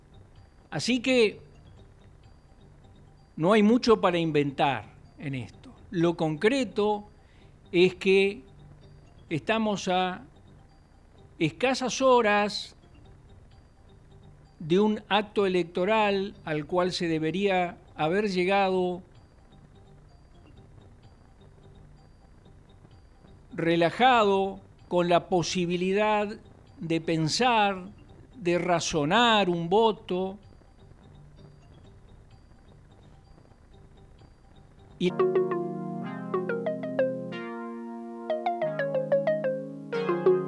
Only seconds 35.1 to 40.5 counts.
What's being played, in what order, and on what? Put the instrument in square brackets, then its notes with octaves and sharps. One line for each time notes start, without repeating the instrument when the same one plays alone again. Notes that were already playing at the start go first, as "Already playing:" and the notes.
Already playing: [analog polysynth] D#3 F#3 A#3 F4
[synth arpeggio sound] F#4
F#4
F4
[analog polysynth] C3 F3 G#3 C4
[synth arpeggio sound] F#4
A#4
D#5
D#5
C5
[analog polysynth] A#3 F4 A#4
[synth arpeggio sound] D#5
F5
[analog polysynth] D#3 G#3 C#4 [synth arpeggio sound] D#5
[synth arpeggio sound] C#5
C5
C#5
D#5
C5
[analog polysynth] D#3 F#3 C#4 G#4 C5 [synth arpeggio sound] A#4
[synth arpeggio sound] F4
F#4